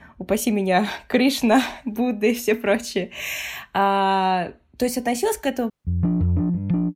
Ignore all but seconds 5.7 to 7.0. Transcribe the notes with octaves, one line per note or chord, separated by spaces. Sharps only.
F2
F3 D4
F2
F3 D4
G2
F3 D4